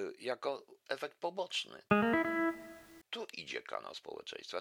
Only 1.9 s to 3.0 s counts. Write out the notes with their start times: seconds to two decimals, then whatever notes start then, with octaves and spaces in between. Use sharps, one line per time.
1.91 G#3
2.02 A#3
2.13 E4
2.25 E4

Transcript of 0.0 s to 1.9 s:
jako efekt poboczny.